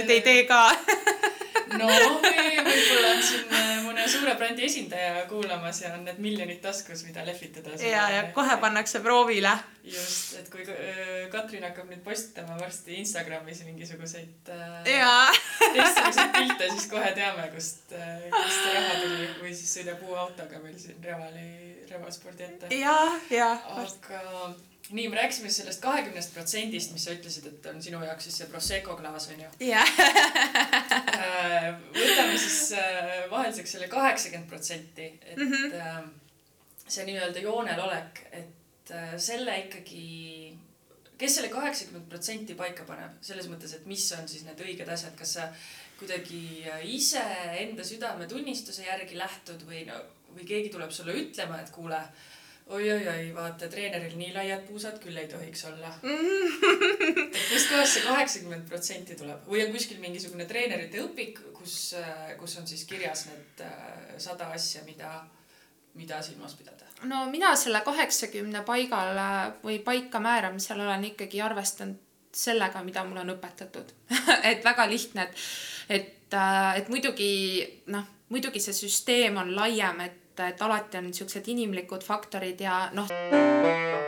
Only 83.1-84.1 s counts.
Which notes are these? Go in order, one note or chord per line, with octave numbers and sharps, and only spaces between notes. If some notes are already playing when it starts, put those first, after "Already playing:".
Already playing: F3
C3 D4
E3
D3